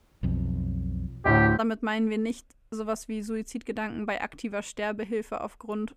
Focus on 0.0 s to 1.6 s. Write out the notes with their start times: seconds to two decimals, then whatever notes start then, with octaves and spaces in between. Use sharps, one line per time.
0.23 B1 F2
1.25 D2 A2 G4